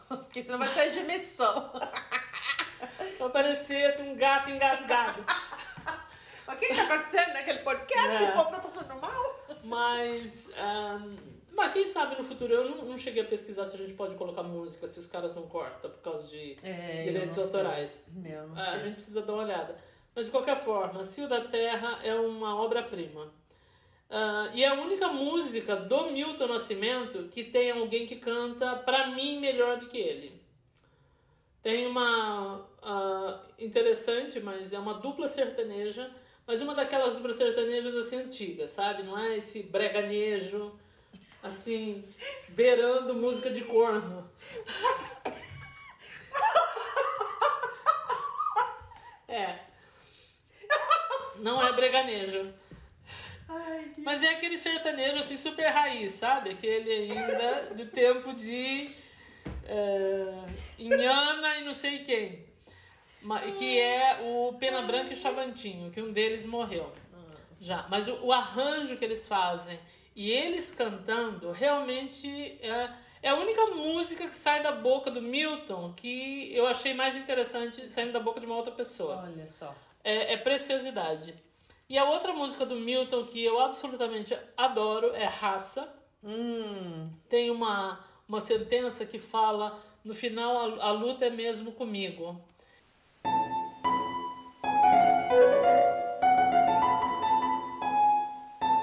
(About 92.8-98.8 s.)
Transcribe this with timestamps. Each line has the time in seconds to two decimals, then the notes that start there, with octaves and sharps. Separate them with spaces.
93.25 A5
93.84 B5
94.64 G#5
94.83 F#5
94.92 F5
95.01 F#5
95.30 B4
95.41 C#5
95.52 D5
95.63 F5
96.22 F#5
96.38 F#5
96.52 F5
96.67 A5
96.82 B5
97.02 B5
97.22 A5
97.42 B5
97.82 G#5
98.61 A5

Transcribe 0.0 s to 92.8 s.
porque senão vai ser de missão. Vai parecer assim, um gato engasgado. Mas o que tá acontecendo naquele podcast? É. O povo tá passando mal? Mas, ahn, mas quem sabe no futuro, eu não, não cheguei a pesquisar se a gente pode colocar música, se os caras não cortam por causa de É, direitos autorais. Meu, Ah, a sei. gente precisa dar uma olhada. Mas de qualquer forma, Cio da Terra é uma obra-prima. Ah, e é a única música do Milton Nascimento que tem alguém que canta, pra mim, melhor do que ele. Tem uma ah, interessante, mas é uma dupla sertaneja, mas uma daquelas duplas sertanejas assim antigas, sabe? Não é esse breganejo, assim, beirando música de corno. É. Não é breganejo. Ai, que... Mas é aquele sertanejo assim super raiz, sabe? Aquele ainda do tempo de é, Inhana e não sei quem. Que é o Pena Branca e Chavantinho, que um deles morreu. Já. Mas o, o arranjo que eles fazem e eles cantando realmente é, é a única música que sai da boca do Milton que eu achei mais interessante saindo da boca de uma outra pessoa Olha só. é, é preciosidade. E a outra música do Milton que eu absolutamente adoro é Raça. Hum, Tem uma, uma sentença que fala: no final a, a luta é mesmo comigo.